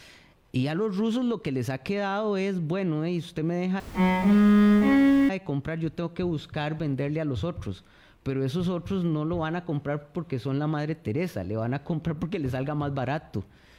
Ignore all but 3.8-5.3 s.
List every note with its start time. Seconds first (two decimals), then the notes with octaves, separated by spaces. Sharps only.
3.95 F#3
4.25 G#3
4.84 C#4